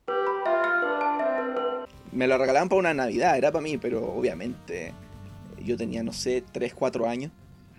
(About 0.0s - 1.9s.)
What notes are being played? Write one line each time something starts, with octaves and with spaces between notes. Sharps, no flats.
G4 B4
B5
F4 E5
F6
D4 B4
A5
C4 E5
B4
B4